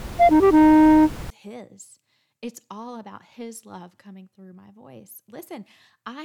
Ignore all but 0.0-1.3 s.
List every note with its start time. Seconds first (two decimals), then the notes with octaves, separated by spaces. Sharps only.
0.19 F5
0.30 D#4
0.41 G4
0.52 D#4